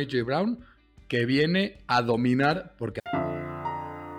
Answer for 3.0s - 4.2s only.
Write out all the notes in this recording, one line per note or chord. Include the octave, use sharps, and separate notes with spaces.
F5
F2 D3 E5
A#5